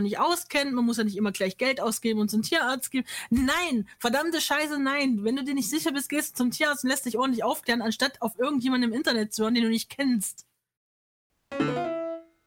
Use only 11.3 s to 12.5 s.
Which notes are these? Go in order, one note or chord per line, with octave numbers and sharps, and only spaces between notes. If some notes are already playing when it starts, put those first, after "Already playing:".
C#4
D3
B3
F4
E4